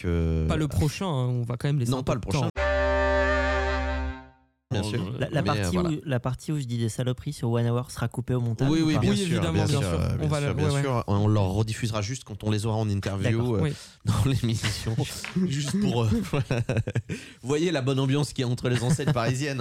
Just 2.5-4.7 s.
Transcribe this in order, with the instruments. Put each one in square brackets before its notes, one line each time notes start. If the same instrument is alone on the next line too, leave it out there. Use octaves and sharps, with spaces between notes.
[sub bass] C#2 [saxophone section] C3 [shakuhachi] D5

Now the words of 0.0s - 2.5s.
euh, Pas le prochain, hein, on va quand même laisser Non, pas le prochain, temps,